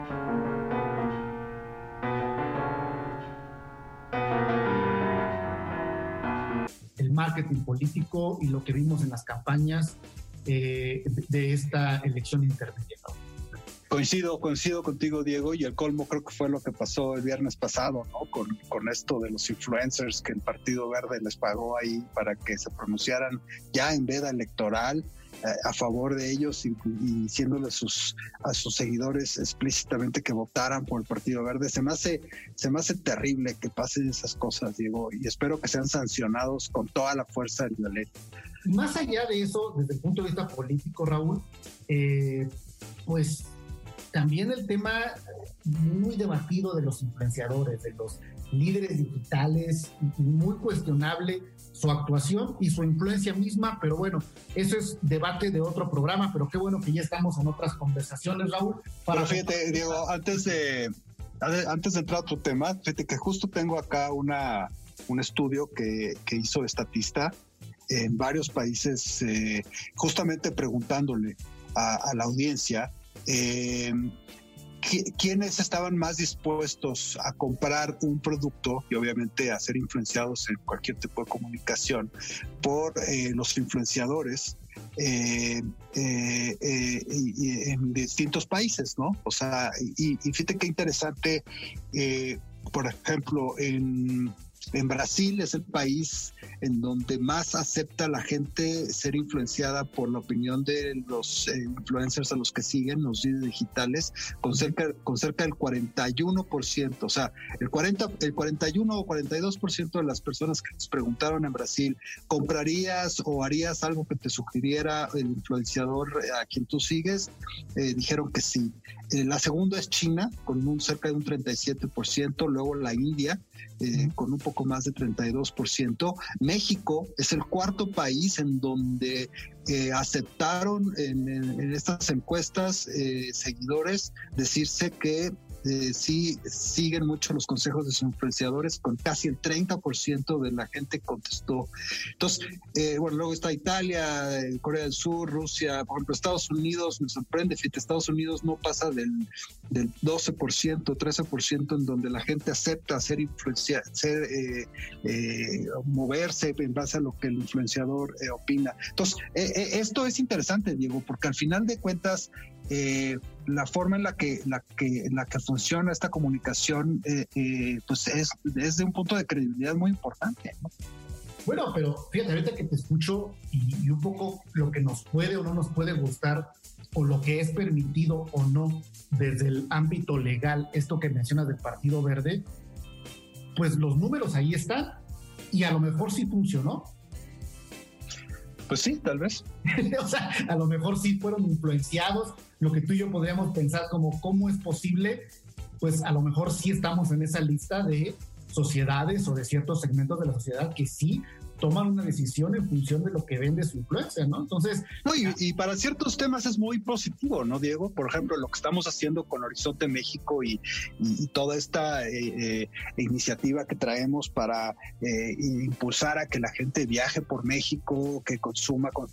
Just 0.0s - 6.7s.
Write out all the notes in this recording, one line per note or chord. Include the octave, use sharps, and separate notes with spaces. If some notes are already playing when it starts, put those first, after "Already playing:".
Already playing: D3 D4
C#3 C#4
A#2 A#3
C#3 C#4
B2 B3
A#2 A#3
B2 B3
B2 B3
D3 D4
C#3 C#4
B2 B3
A#2 A#3
A#2 A#3
G2 G3
G2 G3
F#2 F#3
F#2 F#3
E2 E3
E3
F#2 F#3
B1 B2
A#2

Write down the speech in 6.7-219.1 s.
el marketing político y lo que vimos en las campañas eh, de esta elección intermedia. Coincido, coincido contigo, Diego, y el colmo creo que fue lo que pasó el viernes pasado, ¿no? Con, con esto de los influencers que el Partido Verde les pagó ahí para que se pronunciaran ya en veda electoral eh, a favor de ellos y, diciéndole sus, a sus seguidores explícitamente que votaran por el Partido Verde. Se me hace, se me hace terrible que pasen esas cosas, Diego, y espero que sean sancionados con toda la fuerza del la ley. Más allá de eso, desde el punto de vista político, Raúl, eh, pues también el tema muy debatido de los influenciadores, de los líderes digitales, muy cuestionable su actuación y su influencia misma, pero bueno, eso es debate de otro programa, pero qué bueno que ya estamos en otras conversaciones, Raúl. Para fíjate, Diego, antes de, antes de entrar a otro tema, fíjate que justo tengo acá una, un estudio que, que hizo Estatista en varios países, eh, justamente preguntándole a la audiencia eh, quiénes estaban más dispuestos a comprar un producto y obviamente a ser influenciados en cualquier tipo de comunicación por eh, los influenciadores eh, en distintos países, ¿no? O sea, y, fíjate qué interesante, por ejemplo, en en Brasil es el país en donde más acepta la gente ser influenciada por la opinión de los eh, influencers a los que siguen, los digitales, con cerca, con cerca del 41%. O sea, el, 40, el 41 o 42% de las personas que les preguntaron en Brasil, ¿comprarías o harías algo que te sugiriera el influenciador a quien tú sigues? Eh, dijeron que sí. Eh, la segunda es China, con un cerca de un 37%, luego la India, con un poco más de 32%. México es el cuarto país en donde eh, aceptaron en, estas encuestas eh, seguidores decirse que eh, sí siguen mucho los consejos de sus influenciadores, con casi el 30% de la gente contestó. Entonces, eh, bueno, luego está Italia, eh, Corea del Sur, Rusia, por ejemplo, Estados Unidos, me sorprende, fíjate, Estados Unidos no pasa del, del 12%, 13% en donde la gente acepta ser influenciar, ser, moverse en base a lo que el influenciador opina. Entonces, esto es interesante, Diego, porque al final de cuentas, eh, la forma en la que, la que, la que funciona esta comunicación, eh, eh, pues es desde un punto de credibilidad muy importante. Bueno, pero fíjate, ahorita que te escucho y, un poco lo que nos puede o no nos puede gustar o lo que es permitido o no desde el ámbito legal, esto que mencionas del Partido Verde, pues los números ahí están y a lo mejor sí funcionó, pues sí, tal vez. o sea, a lo mejor sí fueron influenciados, lo que tú y yo podríamos pensar como cómo es posible, pues a lo mejor sí estamos en esa lista de sociedades o de ciertos segmentos de la sociedad que sí toman una decisión en función de lo que vende su influencia, ¿no? Entonces... No, y, para ciertos temas es muy positivo, ¿no, Diego? Por ejemplo, lo que estamos haciendo con Horizonte México y, toda esta eh, eh, iniciativa que traemos para eh, impulsar a que la gente viaje por México, que consuma